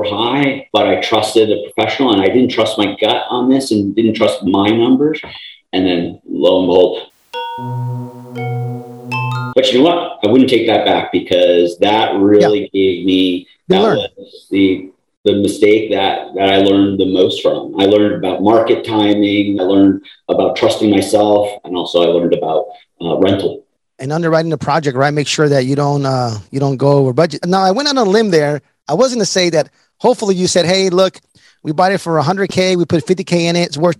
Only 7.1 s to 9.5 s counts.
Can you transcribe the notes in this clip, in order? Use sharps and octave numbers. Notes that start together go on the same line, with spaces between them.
B4 A#5
B2
A#4 F#5
A5 C6
D#6 F6